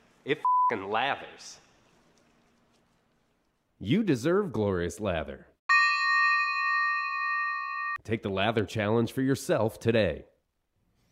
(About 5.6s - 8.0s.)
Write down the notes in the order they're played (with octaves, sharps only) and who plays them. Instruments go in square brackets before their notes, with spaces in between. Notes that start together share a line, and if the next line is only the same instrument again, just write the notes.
[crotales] C#6 D6 A#6 D#7